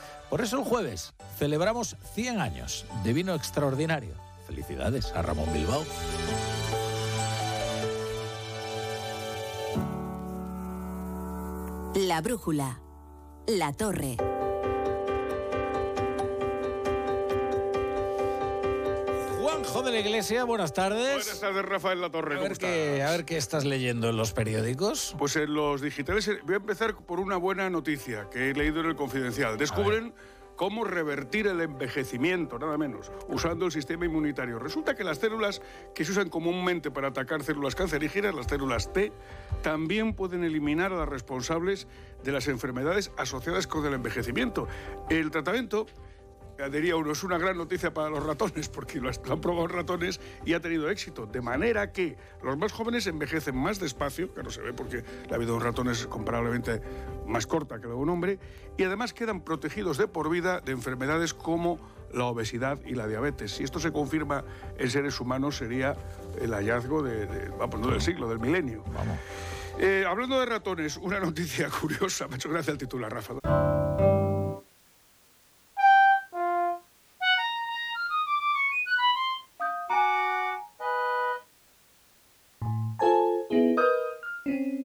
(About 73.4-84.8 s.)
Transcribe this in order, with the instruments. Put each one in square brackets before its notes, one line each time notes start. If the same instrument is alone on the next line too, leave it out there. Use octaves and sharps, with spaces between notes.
[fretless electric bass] F#1 D2 [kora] C4 D4 E4
[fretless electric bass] G2 D#3 G#3 [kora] G3
[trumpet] G5
F4
[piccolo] F#5
A#5
A#5
F6
D#6
D6
D6
C#6
D#7
F#6
B5
C6
[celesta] F5 D#6 G6
[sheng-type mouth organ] F#4 F#5 D6 [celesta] G#5 A#5
[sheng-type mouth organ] B4 D#5 [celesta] G#5
[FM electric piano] A2
F4 A4 C5 G#5 A5
B3 D#4 E4 G#4
A#4 B4 D#5 D#6 F6 G6
F6
C4 C#4